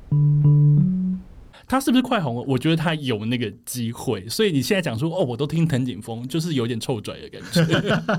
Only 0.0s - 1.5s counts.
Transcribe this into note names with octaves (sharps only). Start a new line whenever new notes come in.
D3
D3
F#3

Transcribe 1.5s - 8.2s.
他是不是快红了？我觉得他有那个机会。所以你现在讲说，哦，我都听藤井风，就是有点臭拽的感觉。